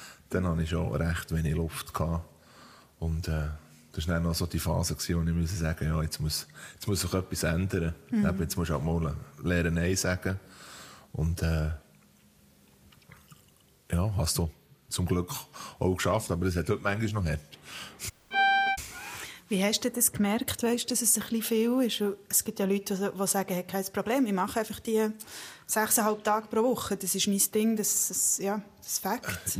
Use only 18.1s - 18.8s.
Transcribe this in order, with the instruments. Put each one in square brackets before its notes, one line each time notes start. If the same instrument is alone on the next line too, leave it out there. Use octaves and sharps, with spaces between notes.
[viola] G5